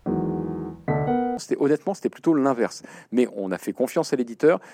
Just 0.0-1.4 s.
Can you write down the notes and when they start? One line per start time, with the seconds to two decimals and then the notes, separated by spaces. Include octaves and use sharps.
0.06 E2 D#3 F#3 G#3
0.88 F1 D2 D4 A4 D#5 B6
1.07 B3 A#4 F#5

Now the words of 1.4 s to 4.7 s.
C'était honnêtement, c'était plutôt l'inverse. Mais on a fait confiance à l'éditeur.